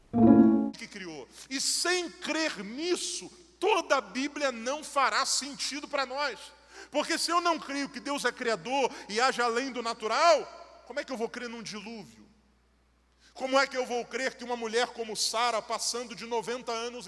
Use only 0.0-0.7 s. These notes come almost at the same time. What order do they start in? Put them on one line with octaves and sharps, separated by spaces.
A#3 A3 E4 C#4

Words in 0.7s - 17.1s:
que criou. E sem crer nisso, toda a Bíblia não fará sentido para nós. Porque se eu não creio que Deus é criador e age além do natural, como é que eu vou crer num dilúvio? Como é que eu vou crer que uma mulher como Sara, passando de 90 anos,